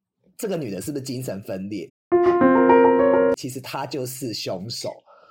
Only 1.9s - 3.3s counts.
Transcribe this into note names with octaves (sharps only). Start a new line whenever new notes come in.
F4
F4
C4
A#4
A#4
A#4
C#5
A#4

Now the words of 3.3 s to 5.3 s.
其实她就是凶手。